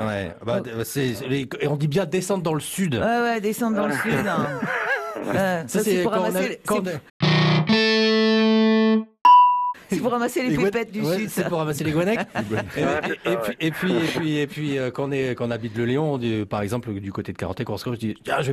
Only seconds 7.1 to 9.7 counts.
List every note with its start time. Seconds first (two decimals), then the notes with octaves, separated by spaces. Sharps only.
7.23 D#3 F#3
7.69 A3 A4
9.25 B5